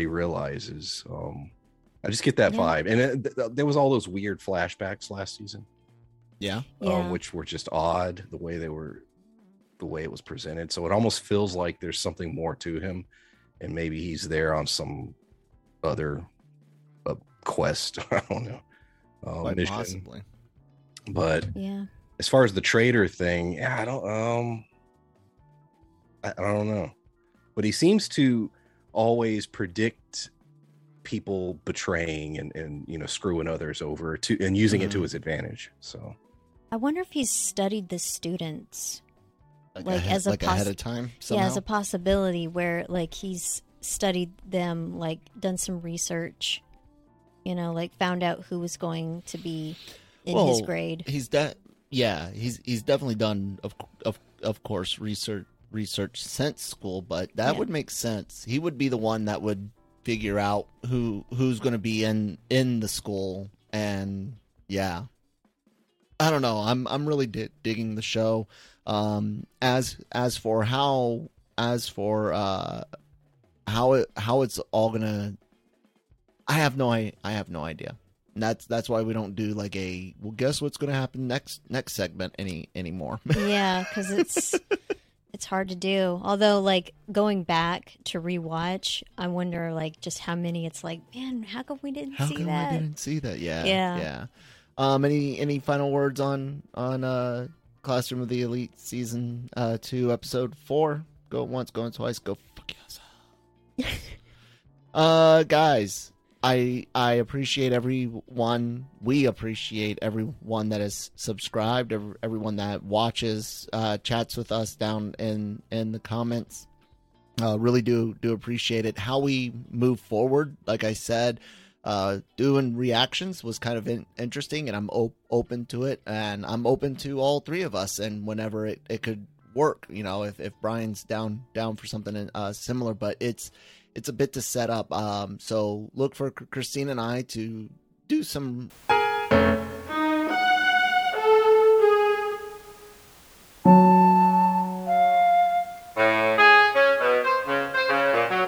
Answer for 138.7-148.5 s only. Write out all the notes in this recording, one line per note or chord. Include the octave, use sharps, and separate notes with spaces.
G#4 A#4 G#5
F1 A3 C#4
D#4
F#5
A4
G#4
F#3 A5
F5
A2
G#4
C#4
B2
C5
C#3
C5
C#3
A#2
F#3